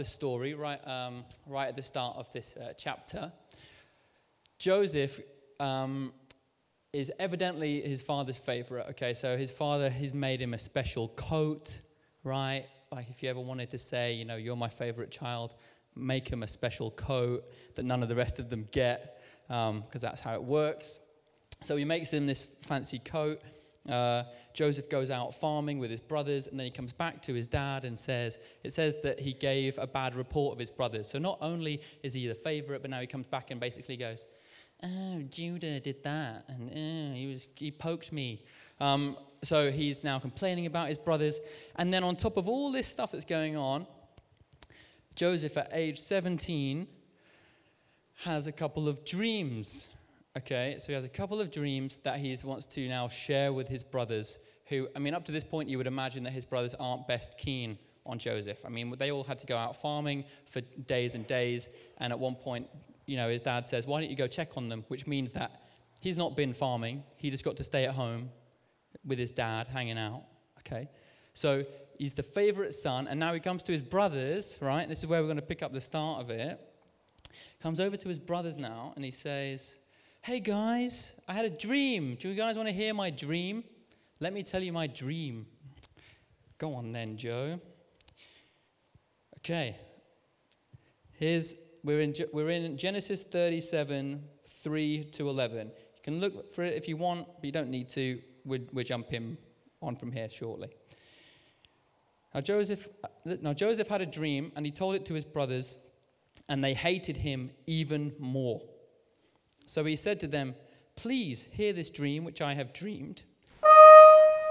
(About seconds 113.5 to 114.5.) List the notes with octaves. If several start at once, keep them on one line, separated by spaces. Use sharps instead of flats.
D#5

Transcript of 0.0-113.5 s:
story, right, um, right at the start of this uh, chapter, Joseph um, is evidently his father's favorite, okay? So his father has made him a special coat, right? Like if you ever wanted to say, you know, you're my favorite child, make him a special coat that none of the rest of them get, because um, that's how it works. So he makes him this fancy coat. Uh, Joseph goes out farming with his brothers, and then he comes back to his dad and says, It says that he gave a bad report of his brothers. So not only is he the favorite, but now he comes back and basically goes, Oh, Judah did that, and oh, he, was, he poked me. Um, so he's now complaining about his brothers. And then on top of all this stuff that's going on, Joseph, at age 17, has a couple of dreams. Okay, so he has a couple of dreams that he wants to now share with his brothers, who, I mean, up to this point, you would imagine that his brothers aren't best keen on Joseph. I mean, they all had to go out farming for days and days, and at one point, you know, his dad says, Why don't you go check on them? Which means that he's not been farming, he just got to stay at home with his dad, hanging out. Okay, so he's the favorite son, and now he comes to his brothers, right? This is where we're going to pick up the start of it. Comes over to his brothers now, and he says, Hey guys, I had a dream. Do you guys want to hear my dream? Let me tell you my dream. Go on then, Joe. Okay. Here's we're in we're in Genesis 37, 3 to 11. You can look for it if you want, but you don't need to. We're, we're jumping on from here shortly. Now Joseph, now Joseph had a dream and he told it to his brothers, and they hated him even more. So he said to them, Please hear this dream which I have dreamed.